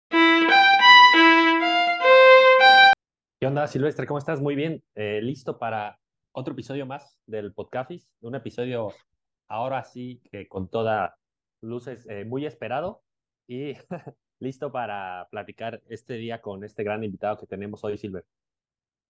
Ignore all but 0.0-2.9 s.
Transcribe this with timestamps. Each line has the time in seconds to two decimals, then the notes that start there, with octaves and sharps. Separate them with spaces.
0.13 E4
0.51 G5
0.82 B5
1.16 E4
1.62 F5
2.02 C5
2.61 G5